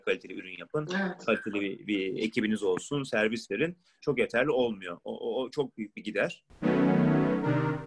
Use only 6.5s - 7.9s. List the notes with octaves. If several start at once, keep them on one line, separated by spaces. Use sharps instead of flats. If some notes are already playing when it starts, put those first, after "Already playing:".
D#3 F#3 A3 B3 C#4
C3 D#3 D4 A#4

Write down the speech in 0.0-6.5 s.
kaliteli ürün yapın. Evet. Kaliteli bir, bir ekibiniz olsun, servis verin. Çok yeterli olmuyor. O, o, o çok büyük bir gider.